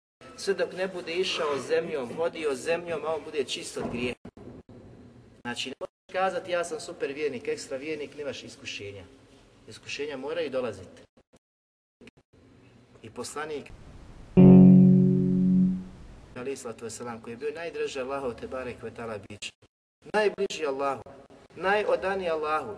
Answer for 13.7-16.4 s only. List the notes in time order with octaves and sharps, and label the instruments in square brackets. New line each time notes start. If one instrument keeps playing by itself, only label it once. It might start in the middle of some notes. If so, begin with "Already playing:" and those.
[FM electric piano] C#3 F#3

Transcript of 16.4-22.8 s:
Ali Islatu Veselam, koji je bio najdraži Allahov te barek vetala bić, najbliži Allahu, najodaniji Allahu